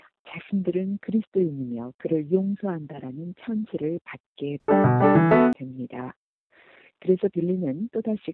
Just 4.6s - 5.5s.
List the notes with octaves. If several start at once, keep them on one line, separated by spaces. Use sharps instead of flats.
G3 D4 A4
B2
G3 D4 A4
E3
B3 F#4 A4 E5